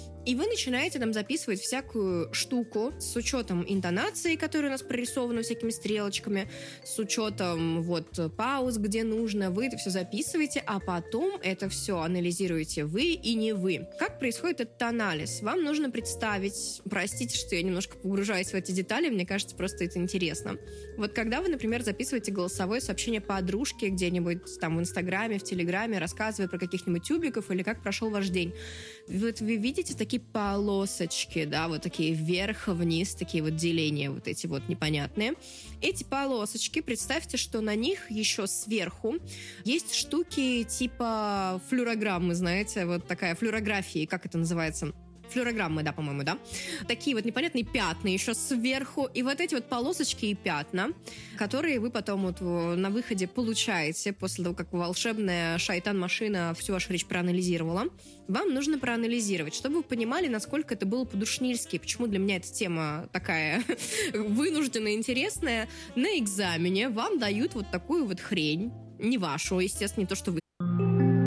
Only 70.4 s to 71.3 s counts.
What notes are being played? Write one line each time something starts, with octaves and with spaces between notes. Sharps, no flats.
A#2 F3
G4
C4